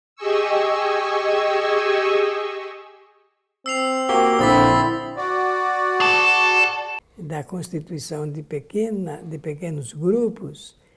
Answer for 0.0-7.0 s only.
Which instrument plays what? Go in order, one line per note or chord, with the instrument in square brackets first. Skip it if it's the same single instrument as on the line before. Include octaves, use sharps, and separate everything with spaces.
[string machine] G4 G#4 D#5 G#5 C#6 E6
[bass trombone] C4 [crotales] E6 C7 F7
[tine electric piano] A#3 F#4 G4 [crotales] G7
[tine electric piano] A#1 D3 [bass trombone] C4 [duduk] E4 [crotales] D#6 A6 B6
[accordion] F#4 D5
[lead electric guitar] G#4 A5